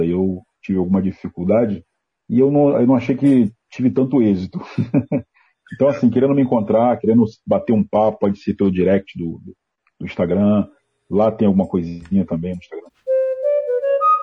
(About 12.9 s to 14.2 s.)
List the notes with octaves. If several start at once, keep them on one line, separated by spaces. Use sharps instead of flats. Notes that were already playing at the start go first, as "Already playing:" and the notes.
C5
D5
B4
C#5
D#6